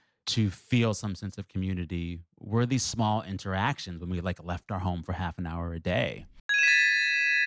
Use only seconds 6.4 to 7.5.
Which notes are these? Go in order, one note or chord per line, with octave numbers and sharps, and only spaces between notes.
G#6 A6 B6 D#7 E7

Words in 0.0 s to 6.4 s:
to feel some sense of community were these small interactions when we like left our home for half an hour a day.